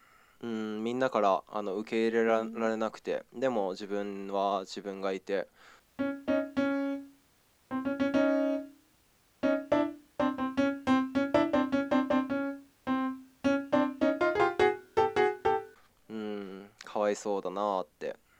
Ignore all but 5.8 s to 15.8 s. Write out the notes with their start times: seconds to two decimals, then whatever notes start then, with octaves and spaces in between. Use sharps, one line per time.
5.99 C#4
6.28 C#4 D#4
6.57 C#4
7.71 C4
7.85 C#4
8.00 C#4
8.14 C#4 D#4
9.43 C#4 D#4
9.72 D4 E4
10.20 C4 D4
10.38 C4
10.57 C#4
10.87 C4
11.15 C#4
11.34 D4 E4
11.53 C4 D4
11.72 C#4
11.91 C4 D4
12.10 C4 D4
12.30 C#4
12.87 C4
13.44 C#4
13.72 C4 D4
14.01 C#4 D#4
14.21 D#4 F4
14.35 G#4
14.40 F4 G4
14.59 F#4 G#4
14.97 G4 A4
15.16 F#4 G#4
15.45 G4 A4